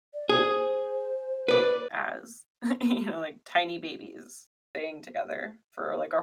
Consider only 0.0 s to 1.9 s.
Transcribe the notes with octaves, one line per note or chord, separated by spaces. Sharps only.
D5
G#4 C5
B4 D5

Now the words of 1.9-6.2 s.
as, you know, like tiny babies staying together for like our